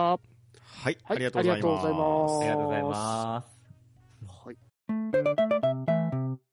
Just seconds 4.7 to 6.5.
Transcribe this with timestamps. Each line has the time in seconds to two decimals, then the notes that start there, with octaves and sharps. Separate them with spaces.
4.89 A3
5.13 D3 C5
5.26 D5
5.38 A3 E5
5.51 D5
5.63 C3 E5
5.88 E3 A3 E5
6.12 C3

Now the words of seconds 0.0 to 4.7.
ははい。いありがとうございありがとうございま。ますすありがとうございます。い。